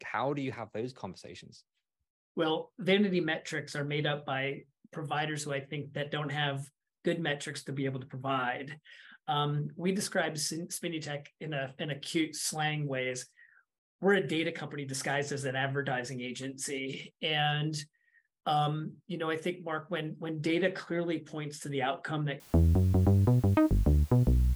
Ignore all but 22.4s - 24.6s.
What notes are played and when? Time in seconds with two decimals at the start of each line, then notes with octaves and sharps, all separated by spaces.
22.54 E2
22.75 F#2
22.94 F#2
23.07 G2
23.27 B2
23.44 G2
23.57 D#4
23.71 G1
23.86 D2
24.11 B2
24.27 B1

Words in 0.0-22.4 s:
How do you have those conversations? Well, vanity metrics are made up by providers who I think that don't have good metrics to be able to provide. Um, we describe Spinutech in a in a cute slang ways. We're a data company disguised as an advertising agency, and um, you know, I think Mark, when when data clearly points to the outcome that